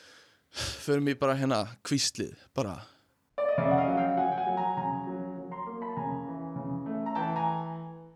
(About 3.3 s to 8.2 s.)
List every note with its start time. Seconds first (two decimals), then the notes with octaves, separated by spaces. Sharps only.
3.38 D5
3.48 D#5
3.58 C#3 D5 E5
3.71 F#5
3.78 D#5 F5
3.88 F#3
3.97 F5 G5
4.17 F#3 F#5 G#5
4.32 G5
4.37 F#5 G#5
4.47 F#3
4.57 G#5 A#5
4.77 C#3 G#5 A#5
5.07 F#3
5.37 F#3
5.51 A#5 C6
5.66 A#3
5.82 A5 B5
5.96 C#3 G#5 A#5
6.27 E3
6.56 C#3
6.86 A3
7.06 A#5
7.15 E3 G5 A5
7.36 G#5 A#5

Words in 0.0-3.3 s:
Förum í bara hérna Kvíslið, bara